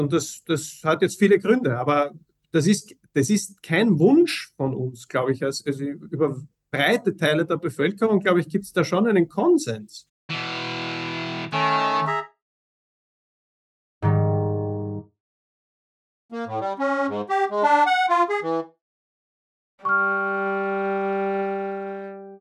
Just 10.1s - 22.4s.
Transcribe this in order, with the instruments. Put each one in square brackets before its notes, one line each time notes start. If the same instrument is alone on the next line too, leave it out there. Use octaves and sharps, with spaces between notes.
[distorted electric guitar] B2 E3
[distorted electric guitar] D#3 [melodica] A3 C#4
[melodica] G#4 E5 A#5
[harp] G#2 D#3 G3
[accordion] A#3
A2
G3
C#4
G#2
G4
G#3
D4
F#5
F4
G#4
E3
[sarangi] G3 [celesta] C#6 F6